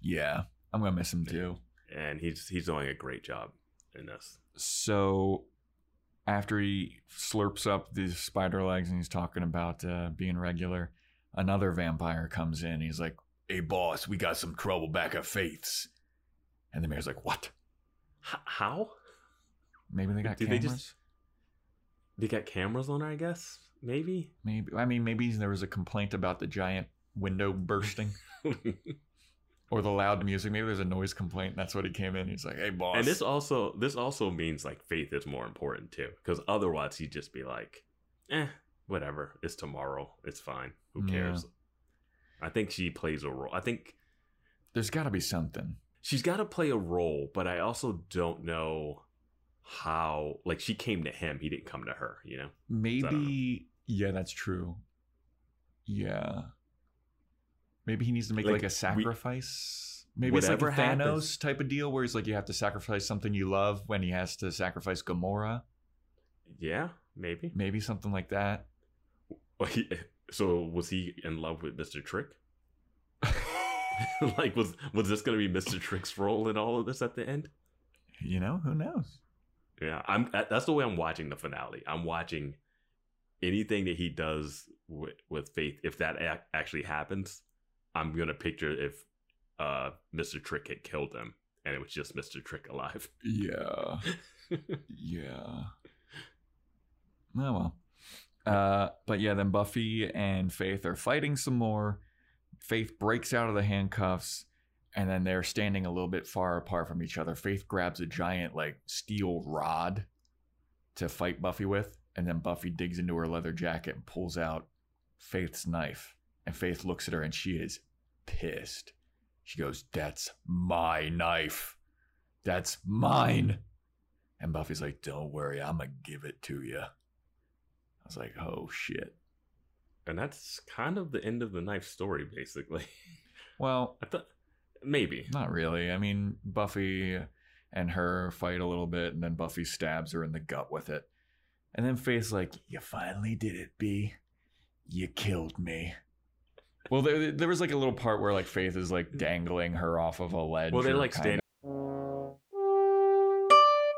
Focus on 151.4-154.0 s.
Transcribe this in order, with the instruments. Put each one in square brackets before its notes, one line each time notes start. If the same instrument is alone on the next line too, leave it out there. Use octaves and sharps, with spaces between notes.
[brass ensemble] E2 C#3
G4
[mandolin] D5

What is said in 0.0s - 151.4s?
Yeah. I'm going to miss him too. and he's he's doing a great job in this. so after he slurps up these spider legs and he's talking about uh, being regular, another vampire comes in. He's like, "Hey, boss, we got some trouble back at Faith's." And the mayor's like, "What? H- how? Maybe they got Did they cameras. just- They got cameras on her, I guess? Maybe? maybe I mean, maybe there was a complaint about the giant window bursting or the loud music. Maybe there's a noise complaint. That's what he came in. He's like, "Hey, boss." and this also this also means like faith is more important too. Because otherwise he'd just be like, eh, whatever. It's tomorrow. It's fine. Who Yeah. cares? I think she plays a role. I think there's got to be something. she's got to play a role, but I also don't know how. Like she came to him, he didn't come to her. You know? Maybe, yeah, that's true. Yeah. Maybe he needs to make like, Like, a we- sacrifice. Maybe it's like a Thanos happens- type of deal where he's like, you have to sacrifice something you love when he has to sacrifice Gamora. Yeah, maybe. Maybe something like that. Well, he- So was he in love with Mister Trick? like was was this going to be Mister Trick's role in all of this at the end? You know, who knows? Yeah, I'm. That's the way I'm watching the finale. I'm watching anything that he does with, with Faith. If that ac- actually happens, I'm gonna picture if uh, Mr. Trick had killed him and it was just Mr. Trick alive. Yeah. yeah. Oh well. Uh, but yeah, then Buffy and Faith are fighting some more. Faith breaks out of the handcuffs, and then they're standing a little bit far apart from each other. Faith grabs a giant like steel rod to fight Buffy with, and then Buffy digs into her leather jacket and pulls out Faith's knife. And Faith looks at her and she is pissed. She goes, That's my knife. That's mine. And Buffy's like, Don't worry, I'm to give it to you. I was like, Oh shit. And that's kind of the end of the knife story, basically. Well, I thought maybe. not really. I mean, Buffy and her fight a little bit, and then Buffy stabs her in the gut with it. And then Faith's like, You finally did it, B. You killed me. Well, there, there was like a little part where like Faith is like dangling her off of a ledge. Well, they're like standing